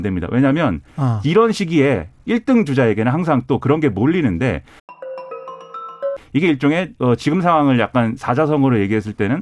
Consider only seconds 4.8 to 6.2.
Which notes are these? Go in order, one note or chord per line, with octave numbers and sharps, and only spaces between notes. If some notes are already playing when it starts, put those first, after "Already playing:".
B5
C5
B5
A#4
C6
C6
E6
C6
C#5